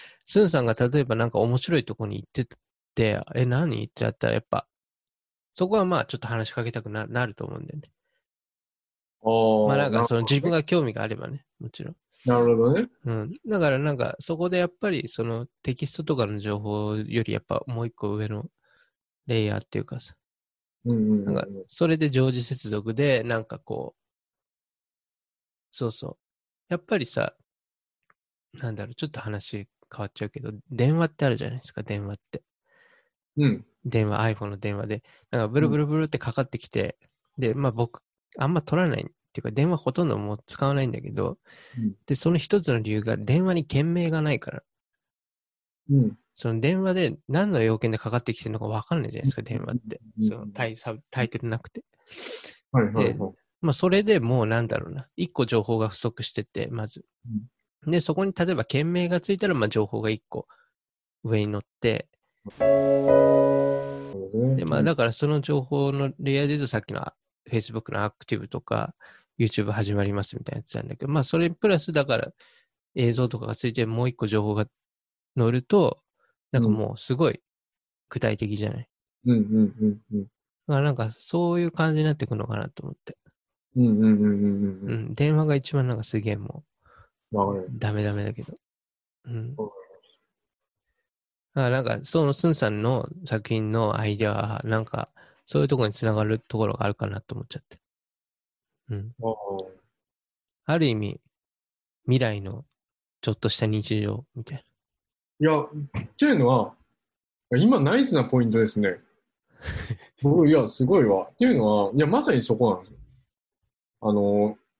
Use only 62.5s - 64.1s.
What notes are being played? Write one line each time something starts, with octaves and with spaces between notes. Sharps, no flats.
C#3 C#5 E5
B4 D#5